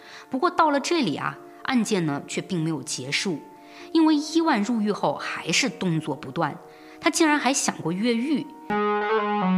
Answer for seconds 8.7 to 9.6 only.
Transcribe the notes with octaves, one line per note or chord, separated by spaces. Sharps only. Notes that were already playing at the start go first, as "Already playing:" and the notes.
Already playing: G#3
G#3
A3
G#3
F#3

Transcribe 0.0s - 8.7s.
不过到了这里啊，案件呢却并没有结束，因为伊万入狱后还是动作不断，他竟然还想过越狱。